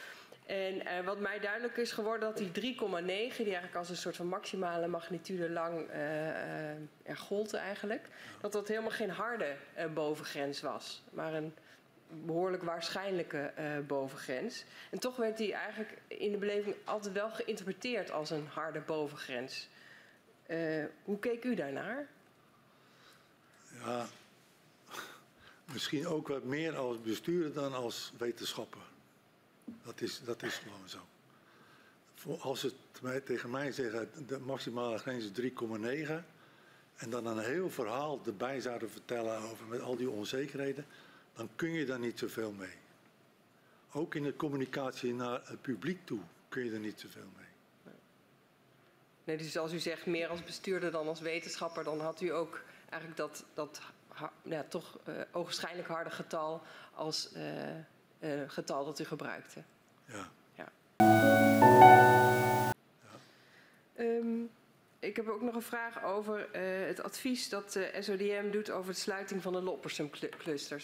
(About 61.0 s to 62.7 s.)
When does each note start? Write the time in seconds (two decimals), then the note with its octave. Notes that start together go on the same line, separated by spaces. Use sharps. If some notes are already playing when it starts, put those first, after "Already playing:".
Already playing: A2 F#5
61.22 C#4
61.62 B2 A5
61.81 F#5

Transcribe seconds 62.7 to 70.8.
ja. Um, ik heb ook nog een vraag over het advies dat de SODM doet over de sluiting van de Loppersum clusters.